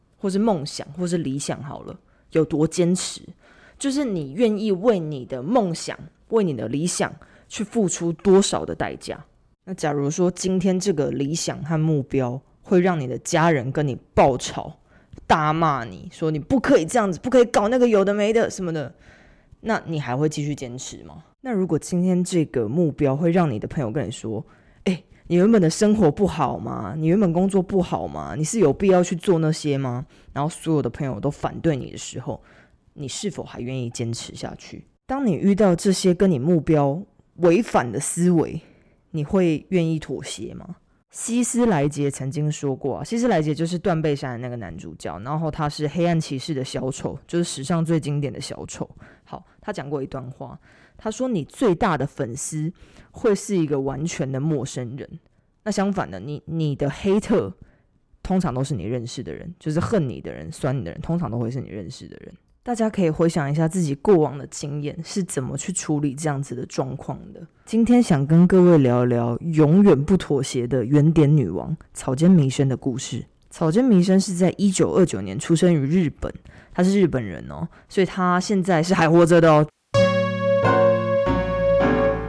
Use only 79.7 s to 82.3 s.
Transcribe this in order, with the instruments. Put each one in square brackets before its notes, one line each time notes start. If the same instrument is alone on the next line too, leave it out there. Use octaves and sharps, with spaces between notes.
[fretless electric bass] A2 F#3 [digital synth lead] C#5
[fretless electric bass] A2 F3 [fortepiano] A#4 C5 F#5
[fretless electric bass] A1 F2 [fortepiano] F#3
[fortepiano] C2 B2 D3